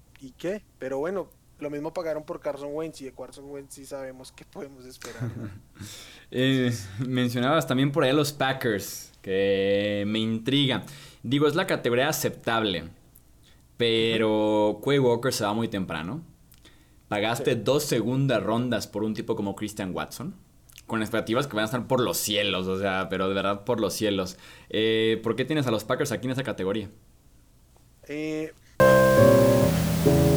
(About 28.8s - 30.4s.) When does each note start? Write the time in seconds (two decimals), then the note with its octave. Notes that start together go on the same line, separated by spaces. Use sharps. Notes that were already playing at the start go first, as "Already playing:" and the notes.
Already playing: C2 C5
29.17 A#2 G3 C4 C#5
29.61 E1
30.05 E2 C#3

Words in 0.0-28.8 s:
¿Y qué? Pero bueno, lo mismo pagaron por Carson Wentz y de Carson Wentz sí sabemos qué podemos esperar. Eh, mencionabas también por ahí a los Packers, que me intriga. Digo, es la categoría aceptable, pero Quay Walker se va muy temprano. Pagaste dos segundas rondas por un tipo como Christian Watson. Con expectativas que van a estar por los cielos, o sea, pero de verdad por los cielos. Eh, ¿Por qué tienes a los Packers aquí en esa categoría? Eh,